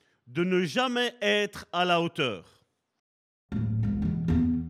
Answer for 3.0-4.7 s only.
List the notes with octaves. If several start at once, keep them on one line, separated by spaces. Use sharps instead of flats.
D1 A2
E1 C2
E2 B2
E2 B3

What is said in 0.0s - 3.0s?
de ne jamais être à la hauteur,